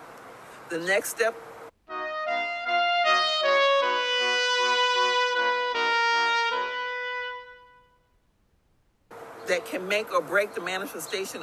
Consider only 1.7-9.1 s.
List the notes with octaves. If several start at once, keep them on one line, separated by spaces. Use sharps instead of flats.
A#3 D#4 F#4 D#5
G#3 B3 D#4 F5
B3 F4 F5
A#3 C#4 F#4 D#5
G#3 D#4 F#4 C#5
B3 D#4 F#4 B4
B3 F#4
B3 F#4
B3 F#4
A#3 C#4 F4 B4
G#3 B3 D#4 F#4 A#4
A#3 D#4 F#4
G#3 C#4 F#4 B4